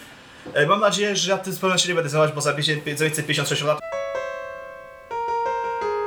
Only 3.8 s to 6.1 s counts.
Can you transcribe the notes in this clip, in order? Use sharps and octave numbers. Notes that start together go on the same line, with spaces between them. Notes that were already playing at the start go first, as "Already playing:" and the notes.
Already playing: E5
C#5
C5
A#4
A#4
C5
A#4
G#4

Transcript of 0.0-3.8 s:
E, Mam nadzieję, że ja tym zupełnie się nie będę zajmować, bo za 56 lat